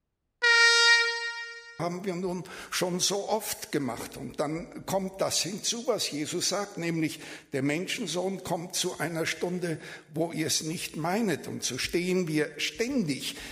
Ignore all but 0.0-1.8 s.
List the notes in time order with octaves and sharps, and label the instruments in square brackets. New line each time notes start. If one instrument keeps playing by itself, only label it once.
[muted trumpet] A#4